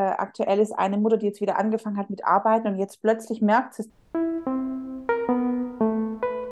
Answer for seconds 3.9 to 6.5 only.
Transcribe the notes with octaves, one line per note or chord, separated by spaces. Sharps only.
E4
C4
A#4
B3
A3
B4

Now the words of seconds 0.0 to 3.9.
aktuell ist eine Mutter, die jetzt wieder angefangen hat mit Arbeiten und jetzt plötzlich merkt sie es